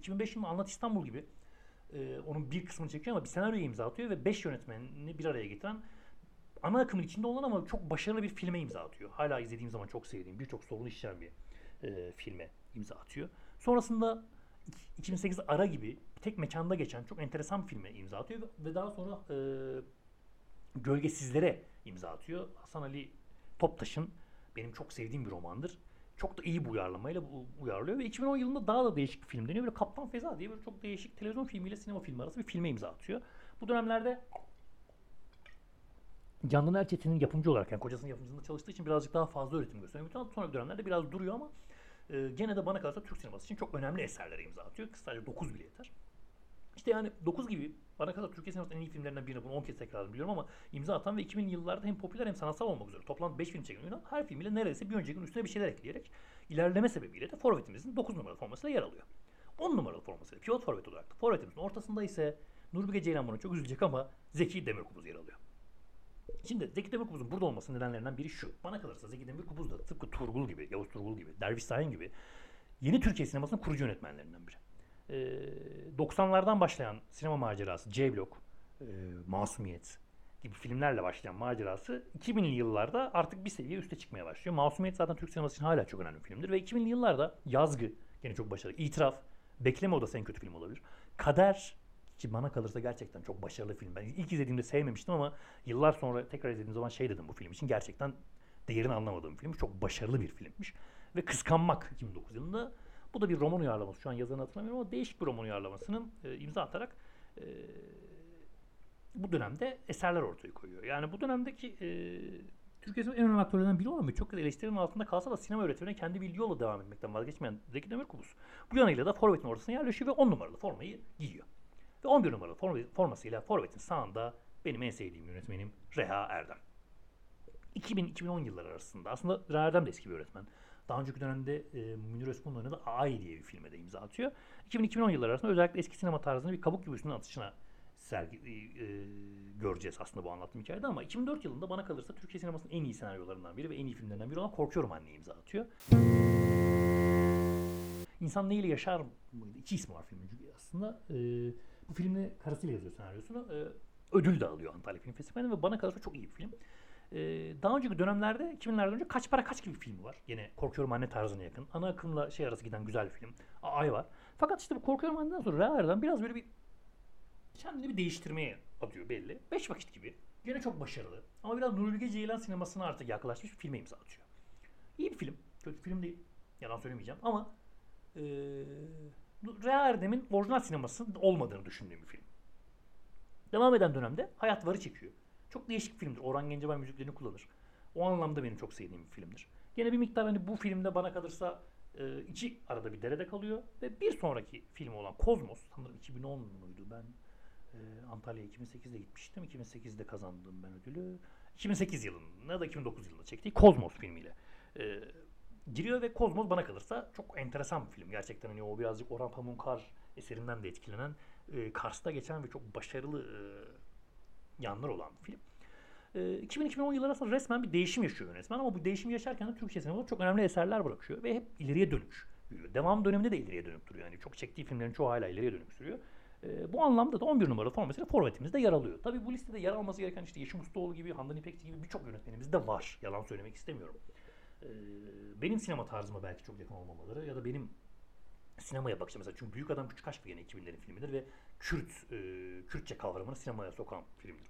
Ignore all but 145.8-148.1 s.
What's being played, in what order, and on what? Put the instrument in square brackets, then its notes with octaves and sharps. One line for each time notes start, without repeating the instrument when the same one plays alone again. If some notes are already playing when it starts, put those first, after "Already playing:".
[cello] F2 [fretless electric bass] G#2 B2 A#3